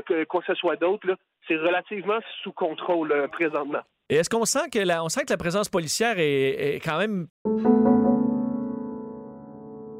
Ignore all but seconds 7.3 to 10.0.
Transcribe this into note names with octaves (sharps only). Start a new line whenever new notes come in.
A3
A3 B3
B3 C#4
B3 C#4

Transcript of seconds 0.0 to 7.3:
quoi que ce soit d'autre. C'est relativement sous contrôle présentement. Et est-ce qu'on sent que la, on sent que la présence policière est, quand même